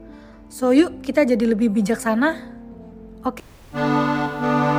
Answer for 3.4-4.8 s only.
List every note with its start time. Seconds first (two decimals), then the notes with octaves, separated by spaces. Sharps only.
3.74 D3 B3 D4
4.39 D3 B3 D4